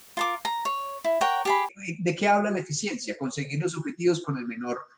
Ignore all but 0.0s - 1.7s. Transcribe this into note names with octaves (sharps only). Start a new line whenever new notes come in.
F4 A#4 D6
A#5
C#5
E4
A#4 C#5 F#5 G5
G4 G#4 B5